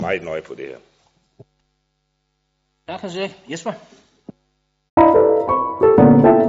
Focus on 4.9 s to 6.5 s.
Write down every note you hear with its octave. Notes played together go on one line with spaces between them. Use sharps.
D4 E4 D#5 F5 A#5 B5
G4 A4 B4 D5
B5 C#6
G4 A4
A#2 D3 A#3 B3 C#4
E4 F4 A4 E5 G5 A5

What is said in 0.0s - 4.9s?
meget nøje på det her. Ja, kan se. Jesper?